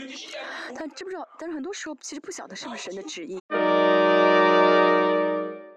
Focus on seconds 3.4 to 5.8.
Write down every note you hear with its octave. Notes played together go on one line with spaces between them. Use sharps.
F#3 G#3 D#4 A#4 D5